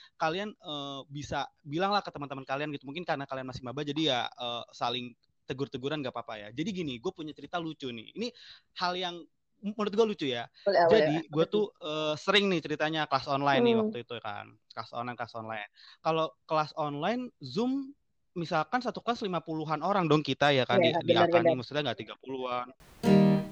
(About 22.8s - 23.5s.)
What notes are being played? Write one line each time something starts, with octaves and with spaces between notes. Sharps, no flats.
D#3 G3 A#3